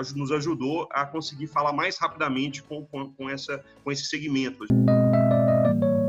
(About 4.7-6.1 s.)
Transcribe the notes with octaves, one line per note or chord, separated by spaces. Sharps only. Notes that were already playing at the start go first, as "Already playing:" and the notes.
Already playing: B2 G#3 C4
D#5
E5
D5
D#5
A2 E3 G3 A#3 D5
C#5